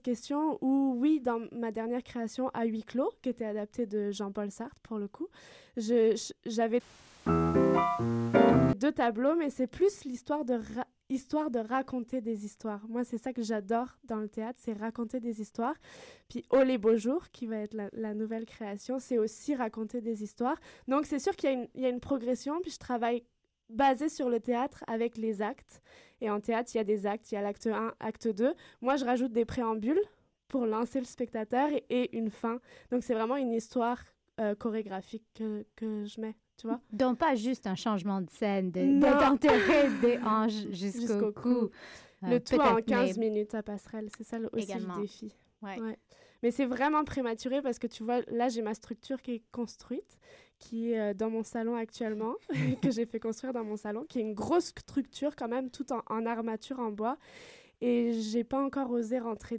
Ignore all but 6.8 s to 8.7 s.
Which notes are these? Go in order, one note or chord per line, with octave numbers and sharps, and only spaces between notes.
E2 G#4 E6
E3 G3 C4
F5 B5 D6
A#2
G3 A3 B3 C#4 A#4 F5
E2 C3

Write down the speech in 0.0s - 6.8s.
question, où oui, dans ma dernière création à huis clos, qui était adaptée de Jean-Paul Sartre pour le coup, j'avais